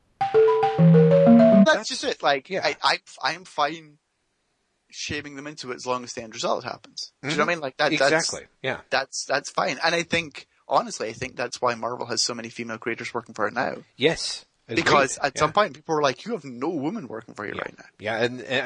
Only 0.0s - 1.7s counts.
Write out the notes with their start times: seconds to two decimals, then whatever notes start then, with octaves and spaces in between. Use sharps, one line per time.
0.21 G5
0.34 A4
0.48 B5
0.63 G5
0.79 E3
0.94 A#4
1.11 C#5
1.26 A#3
1.39 E5
1.52 G3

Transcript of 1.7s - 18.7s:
but that's, just it. Like, yeah. I, I, I'm fine shaming them into it as long as the end result happens. Do you know what I mean? Like that, that's, exactly, yeah, that's, that's fine. And I think, honestly, I think that's why Marvel has so many female creators working for it now. yes, Agreed. Because at yeah. some point people were like, you have no women working for you right now. yeah, and, and